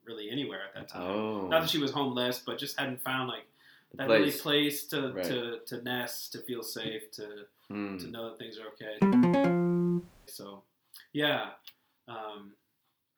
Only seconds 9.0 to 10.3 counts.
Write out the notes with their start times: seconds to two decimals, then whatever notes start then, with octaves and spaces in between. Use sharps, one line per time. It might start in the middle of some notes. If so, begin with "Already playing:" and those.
9.02 G3
9.12 B2
9.23 F3
9.33 C#4
9.44 F3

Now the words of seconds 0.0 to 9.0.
really anywhere at that time. Oh. Not that she was homeless, but just hadn't found like that place. really place to, Right. to to nest, to feel safe, to Mm. to know that things are okay.